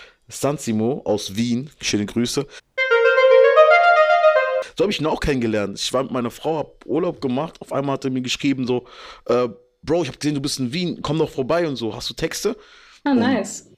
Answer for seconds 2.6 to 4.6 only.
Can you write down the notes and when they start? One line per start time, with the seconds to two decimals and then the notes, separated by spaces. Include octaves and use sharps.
2.78 C5
2.91 A#4
3.04 C5
3.17 C5
3.31 A#4
3.44 C#5
3.56 D#5
3.70 F5
3.83 F5
3.96 D#5
4.09 F5
4.23 D#5
4.36 C5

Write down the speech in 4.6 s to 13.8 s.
So habe ich ihn auch kennengelernt. Ich war mit meiner Frau, habe Urlaub gemacht. Auf einmal hat er mir geschrieben so, äh, Bro, ich habe gesehen, du bist in Wien, komm doch vorbei und so. Hast du Texte? Ah, nice.